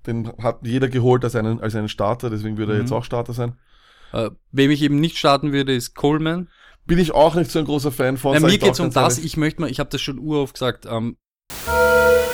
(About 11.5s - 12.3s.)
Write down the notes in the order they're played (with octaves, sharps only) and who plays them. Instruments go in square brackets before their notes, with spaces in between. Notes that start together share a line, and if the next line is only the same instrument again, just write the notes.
[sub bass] D2 [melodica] A#4 E5 [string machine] B4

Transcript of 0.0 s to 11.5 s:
Den hat jeder geholt als einen, als einen Starter, deswegen würde er Mhm. jetzt auch Starter sein. Äh, wem ich eben nicht starten würde, ist Coleman. Bin ich auch nicht so ein großer Fan von. Sag mir geht's um das, ehrlich. ich möchte mal, ich habe das schon uroft gesagt, ähm,